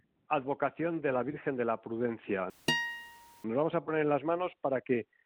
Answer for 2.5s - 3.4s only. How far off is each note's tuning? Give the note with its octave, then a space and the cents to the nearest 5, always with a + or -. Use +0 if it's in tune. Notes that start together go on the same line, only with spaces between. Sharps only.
A#5 +15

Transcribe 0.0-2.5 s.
advocación de la Virgen de la Prudencia.